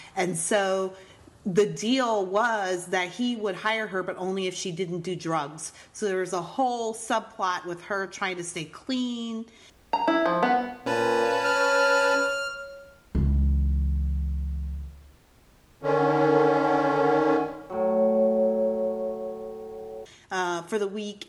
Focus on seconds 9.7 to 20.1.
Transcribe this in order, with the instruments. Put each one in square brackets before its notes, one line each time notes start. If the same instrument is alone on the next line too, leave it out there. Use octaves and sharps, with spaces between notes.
[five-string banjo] A#5
E4
F3
B3
[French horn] A#2 [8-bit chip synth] C#4 B4 A5
[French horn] C#5 [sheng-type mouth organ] F6
[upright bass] C#2 E3
[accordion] D3 D#3 C#4
[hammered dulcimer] A2 F#3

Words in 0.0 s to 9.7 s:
And so the deal was that he would hire her but only if she didn't do drugs. So there was a whole subplot with her trying to stay clean